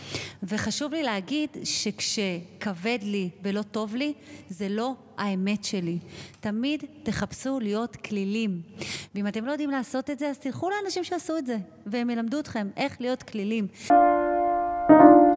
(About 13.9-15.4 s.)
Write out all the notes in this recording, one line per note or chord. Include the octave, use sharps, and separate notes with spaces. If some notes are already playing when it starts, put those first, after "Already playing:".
Already playing: D4 F4
D#4
D4 F4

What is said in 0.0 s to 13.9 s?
וחשוב לי להגיד שכשכבד לי ולא טוב לי, זה לא האמת שלי. תמיד תחפשו להיות כלילים. ואם אתם לא יודעים לעשות את זה, אז תלכו לאנשים שעשו את זה, והם ילמדו אתכם איך להיות כלילים,